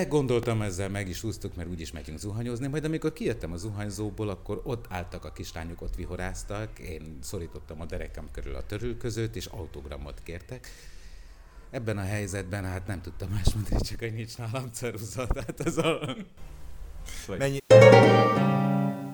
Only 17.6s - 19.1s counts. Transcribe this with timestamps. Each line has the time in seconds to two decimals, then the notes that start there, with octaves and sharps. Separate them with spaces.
17.70 A#2 C5 D#5
17.73 G3
17.81 A#4 C#5
17.92 G4 A#4
18.03 D#4 G4
18.35 C#3 G3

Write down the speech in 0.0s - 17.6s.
gondoltam ezzel meg is úsztuk, mert úgyis megyünk zuhanyozni. Majd amikor kijöttem a zuhanyzóból, akkor ott álltak a kislányok, ott vihoráztak. Én szorítottam a derekam körül a törülközőt, és autogramot kértek ebben a helyzetben hát nem tudtam más mondani, csak hogy nincs nálam ceruza. Tehát ez a... Mennyi,